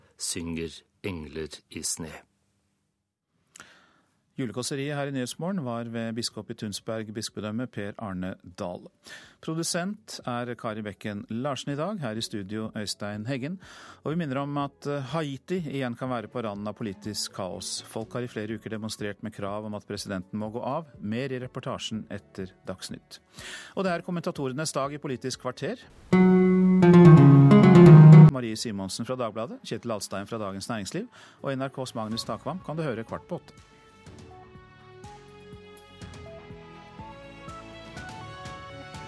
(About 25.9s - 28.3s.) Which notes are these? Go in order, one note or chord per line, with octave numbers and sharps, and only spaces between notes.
F#3
F3
F3
D#3
C#3
G#3
F#3
F3
D#3
F#3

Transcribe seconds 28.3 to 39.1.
Marie Simonsen fra Dagbladet, Kjetil Alstein fra Dagens Næringsliv og NRKs Magnus Takvam kan du høre kvart på åtte.